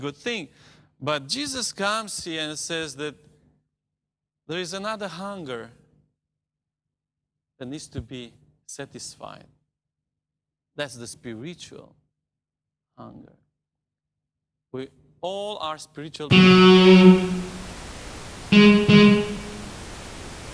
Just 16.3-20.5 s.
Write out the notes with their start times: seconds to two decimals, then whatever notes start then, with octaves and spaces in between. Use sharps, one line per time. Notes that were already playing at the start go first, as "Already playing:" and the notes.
16.32 F#3
18.53 G#3
18.90 G#3